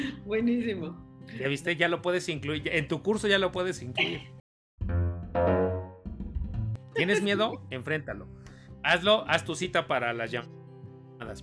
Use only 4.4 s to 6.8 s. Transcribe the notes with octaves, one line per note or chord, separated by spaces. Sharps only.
F#2
F2
E2
F2
F#2
F2
E2
E2
F2
A2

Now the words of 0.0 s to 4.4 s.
Buenísimo. Ya viste, ya lo puedes incluir. En tu curso ya lo puedes incluir.